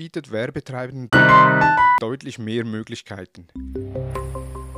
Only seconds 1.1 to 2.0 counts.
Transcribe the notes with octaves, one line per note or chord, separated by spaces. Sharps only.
C3 D#3 G3 D#4 F#6
C6
A5
B5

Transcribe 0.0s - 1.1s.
bietet Werbetreibenden